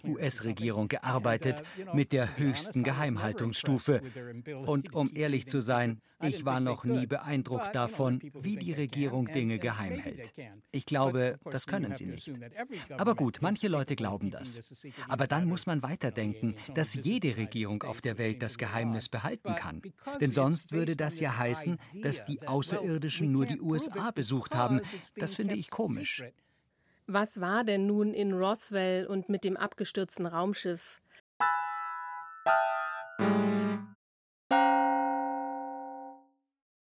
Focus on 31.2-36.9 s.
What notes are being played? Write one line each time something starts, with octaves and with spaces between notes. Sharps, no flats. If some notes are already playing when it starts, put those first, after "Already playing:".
G#5 B5 E6 F#6 A6
E5 G5 A5 D#6 F6 F#6
A2 G3 G#3
C#4 C5 F5 G5 A#5 F#6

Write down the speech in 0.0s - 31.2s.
US-Regierung gearbeitet mit der höchsten Geheimhaltungsstufe. Und um ehrlich zu sein, ich war noch nie beeindruckt davon, wie die Regierung Dinge geheim hält. Ich glaube, das können sie nicht. Aber gut, manche Leute glauben das. Aber dann muss man weiterdenken, dass jede Regierung auf der Welt das Geheimnis behalten kann. Denn sonst würde das ja heißen, dass die Außerirdischen nur die USA besucht haben. Das finde ich komisch. Was war denn nun in Roswell und mit dem abgestürzten Raumschiff?